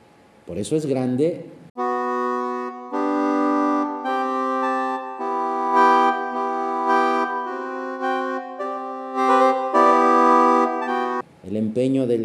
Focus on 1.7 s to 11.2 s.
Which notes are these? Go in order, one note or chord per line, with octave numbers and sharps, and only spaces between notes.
B3 F#4
B3 D4 G4
C4 G4 G5
A5
B3 E4 G4
G5
B3 E4 G4
G5
C4 F#4
G5
C4 G4 D5
C5
B4
C5
B3 E4 G4 D5
A5
B3 F#4 G5